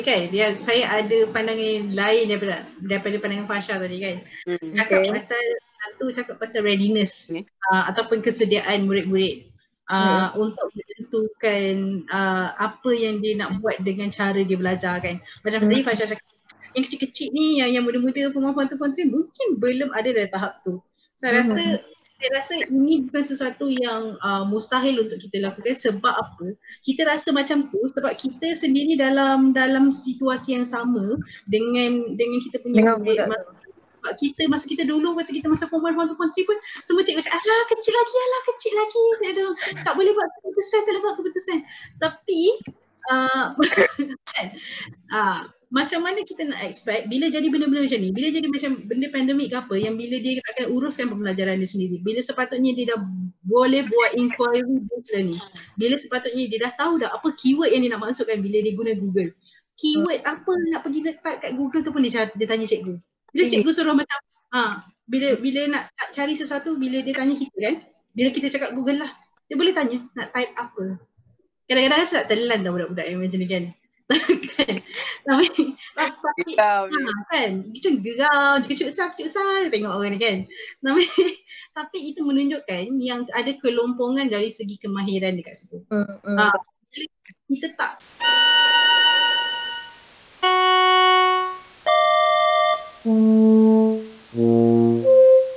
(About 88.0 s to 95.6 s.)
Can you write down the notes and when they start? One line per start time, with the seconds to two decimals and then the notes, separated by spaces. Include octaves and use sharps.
88.21 A#5 F#6
90.44 F#4
91.87 D#5 F5 D6
93.06 A3
94.35 A#2
95.04 C5